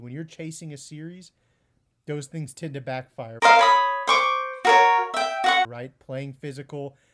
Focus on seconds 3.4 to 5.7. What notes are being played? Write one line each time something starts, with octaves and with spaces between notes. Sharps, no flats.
A#4 C5 D#5 F5
C#5 B5 D#6
C5 C#6 D6
F#4 A#4 C#5
E5 G5
F#4 F#5 C#6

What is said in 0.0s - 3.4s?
When you're chasing a series, those things tend to backfire.